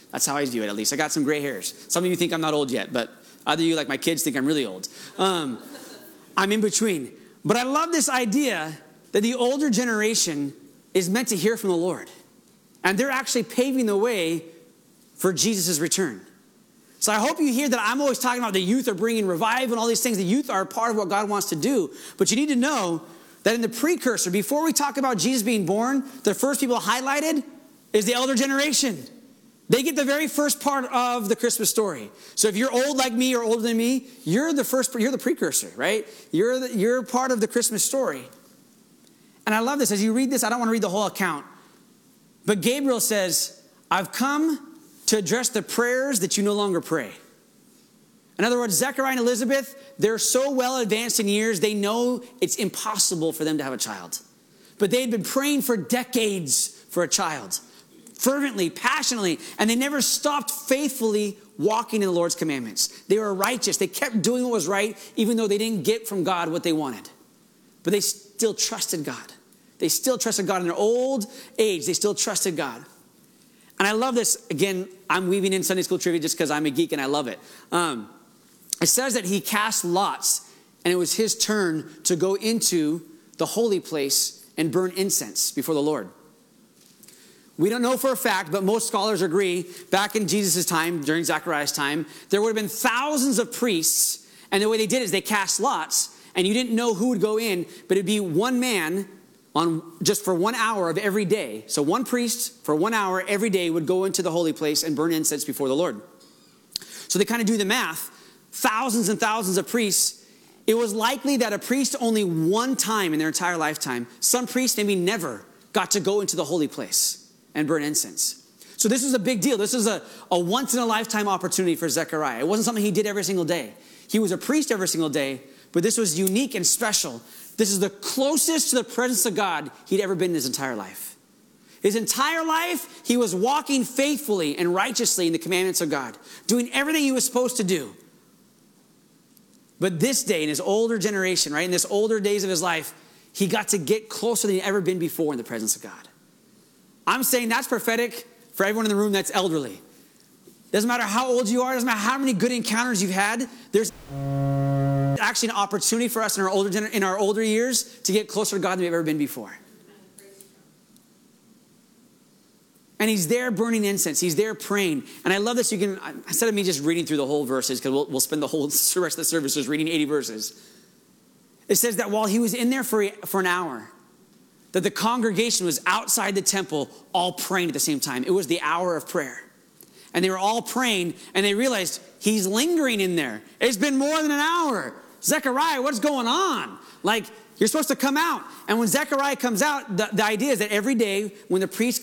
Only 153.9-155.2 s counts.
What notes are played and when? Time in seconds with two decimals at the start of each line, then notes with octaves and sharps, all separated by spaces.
154.11 C#3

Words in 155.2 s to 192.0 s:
actually an opportunity for us in our older, in our older years to get closer to God than we've ever been before. And he's there burning incense. He's there praying. And I love this. You can, instead of me just reading through the whole verses, because we'll, we'll spend the whole rest of the service just reading 80 verses. It says that while he was in there for, for an hour, that the congregation was outside the temple all praying at the same time. It was the hour of prayer and they were all praying and they realized he's lingering in there. It's been more than an hour. Zechariah, what's going on? Like, you're supposed to come out. And when Zechariah comes out, the, the idea is that every day when the priest